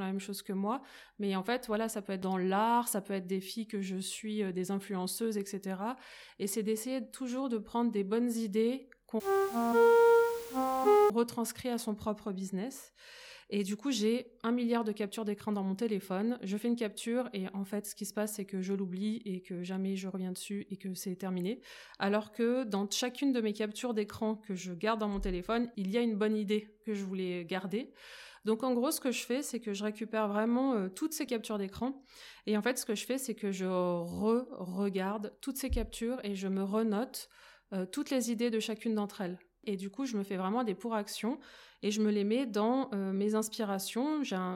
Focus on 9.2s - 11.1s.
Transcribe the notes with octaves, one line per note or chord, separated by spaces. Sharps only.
G4
A#3
A#4
C4
G#4